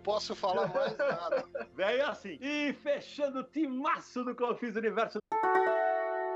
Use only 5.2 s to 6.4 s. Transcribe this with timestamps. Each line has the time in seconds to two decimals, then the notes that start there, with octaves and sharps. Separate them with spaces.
5.32 A4
5.43 F#4
5.55 F#4
5.66 E5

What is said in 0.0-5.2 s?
posso falar mais nada. Velho assim. E fechando o timaço do Confis Universo